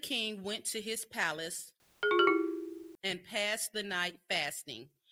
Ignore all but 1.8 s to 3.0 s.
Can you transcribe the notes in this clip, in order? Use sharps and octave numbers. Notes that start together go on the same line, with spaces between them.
G#4
F4
G4
E4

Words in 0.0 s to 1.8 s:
king went to his palace